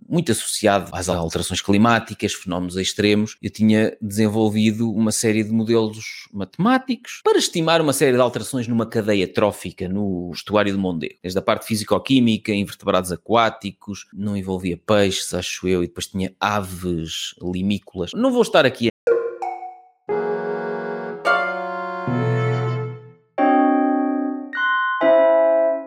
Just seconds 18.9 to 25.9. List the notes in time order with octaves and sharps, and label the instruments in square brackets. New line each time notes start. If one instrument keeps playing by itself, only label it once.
[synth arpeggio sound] F4 A#4
F#5
[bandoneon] E3 F#3 A#3 [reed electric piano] G#4
[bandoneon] F#3 F4 [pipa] C#5 D5 F5
[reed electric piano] B2 [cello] E3 A4
[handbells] C4 D4 F#4 C#5 D#5 G5
C6 F#6 A#6
C#4 E4 C5 E5 G#5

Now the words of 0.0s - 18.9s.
muito associado às alterações climáticas, fenómenos extremos. Eu tinha desenvolvido uma série de modelos matemáticos para estimar uma série de alterações numa cadeia trófica no estuário do Mondego. Desde a parte físico-química, invertebrados aquáticos, não envolvia peixes, acho eu, e depois tinha aves limícolas. Não vou estar aqui